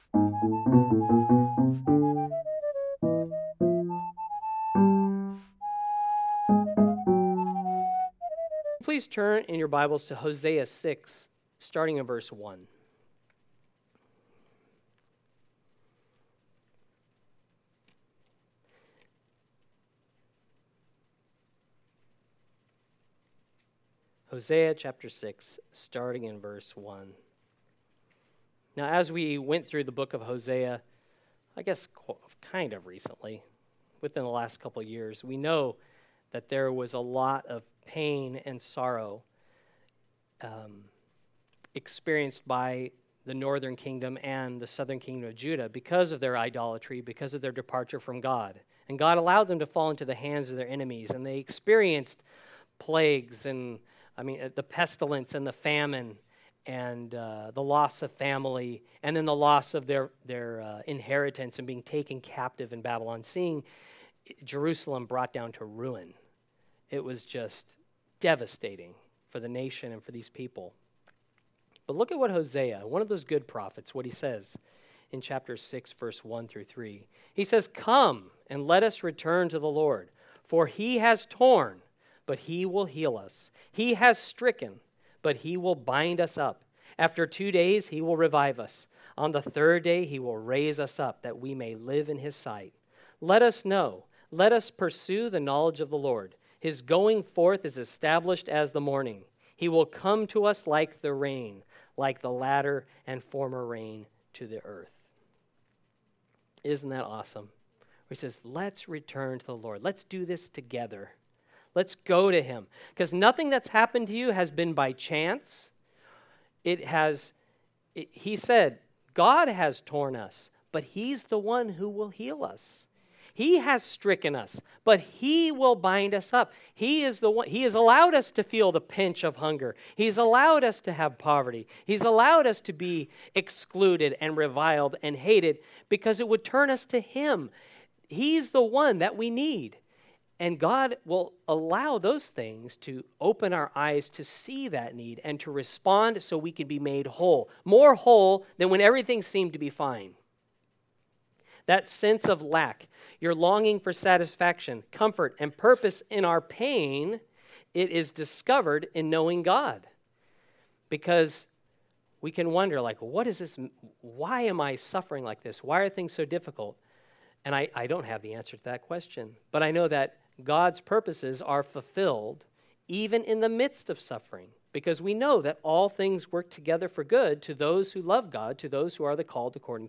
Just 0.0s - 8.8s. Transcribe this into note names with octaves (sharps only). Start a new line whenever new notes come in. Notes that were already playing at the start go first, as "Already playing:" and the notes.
G#2 G#5
G#5
A2
A5
C3
B2 A5
A2
G#5
A#2
B2
C3
D3 G5
G#5
G5
E5
D#5
D5
C#5
E3 D#5
D#5
F3 E5
A5
A5
G#5
A5
G3
G#5
G#3
D#5
G#3 E5
F5
F#5
F#3 G5
A5
G#5
G5
F#5
F5
D#5
E5
D#5
D5